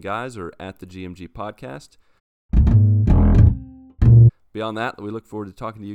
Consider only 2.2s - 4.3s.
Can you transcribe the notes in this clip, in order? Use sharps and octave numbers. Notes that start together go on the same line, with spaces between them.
A1 D2
G#2 A#3
E1 C#4
E2 A2
C4
C#2 A#2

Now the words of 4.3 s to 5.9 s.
Beyond that, we look forward to talking to you